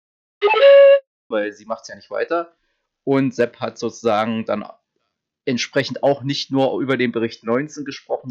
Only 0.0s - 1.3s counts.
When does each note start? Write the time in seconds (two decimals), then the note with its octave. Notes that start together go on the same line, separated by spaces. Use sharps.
0.42 G#4
0.48 A5
0.54 A4
0.60 C#5